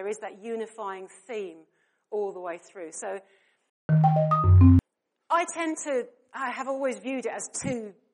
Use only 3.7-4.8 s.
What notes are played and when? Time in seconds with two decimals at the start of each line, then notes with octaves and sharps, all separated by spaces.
3.89 D#3
4.04 G5
4.16 D#5
4.31 D#6
4.44 F#2
4.61 C4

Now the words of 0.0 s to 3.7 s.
There is that unifying theme all the way through. So